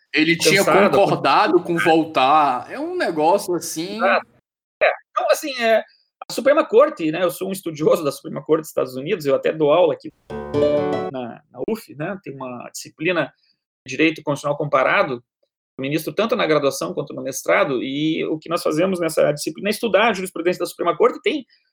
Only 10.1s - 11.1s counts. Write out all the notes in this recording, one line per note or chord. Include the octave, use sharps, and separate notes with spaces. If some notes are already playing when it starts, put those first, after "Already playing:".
D2
D3
D5
F#3
E5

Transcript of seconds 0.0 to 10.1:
Ele tinha concordado com voltar. É um negócio assim. É, então, assim, é, a Suprema Corte, né? Eu sou um estudioso da Suprema Corte dos Estados Unidos, eu até dou aula aqui